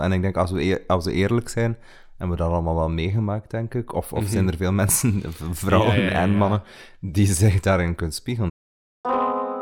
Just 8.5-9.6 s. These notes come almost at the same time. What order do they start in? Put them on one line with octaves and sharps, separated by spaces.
B3 C4 G#3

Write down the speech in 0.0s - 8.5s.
En ik denk, als we, als we eerlijk zijn, hebben we dat allemaal wel meegemaakt, denk ik. Of, of mm -hmm. zijn er veel mensen, vrouwen ja, ja, ja, en mannen, die zich daarin kunnen spiegelen.